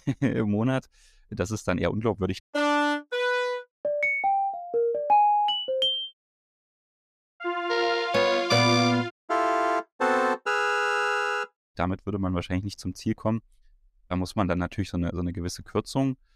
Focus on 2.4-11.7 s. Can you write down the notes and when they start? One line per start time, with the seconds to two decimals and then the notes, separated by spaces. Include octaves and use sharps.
2.55 D4
3.12 B4
3.85 D5
4.03 C#7
4.24 G5
4.54 F5
4.74 A#4
4.95 D5
5.10 G#5
5.48 F#7
5.68 C5
5.82 G7
7.40 F4 F5
7.70 A#4
8.14 B3 C#5
8.50 A#2 B3 D5 D6
9.30 E4 F4 G4 A4 F5
10.01 B3 C4 F#4 A4 C5 A5
10.46 G#4 B4 E6 F6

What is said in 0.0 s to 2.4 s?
im Monat, das ist dann eher unglaubwürdig.